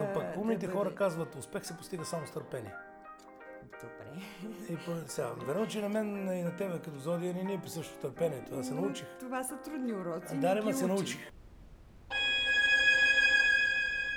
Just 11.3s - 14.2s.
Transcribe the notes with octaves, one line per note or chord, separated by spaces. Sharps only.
G#6 D#7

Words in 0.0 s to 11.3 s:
Но пък умните да хора бъде... казват, успех се постига само с търпение. Добре. И по, сега, верно, че на мен и на тебе като зодия не ни е присъщо търпението. Аз се научих. Това са трудни уроци. Да, но се научих.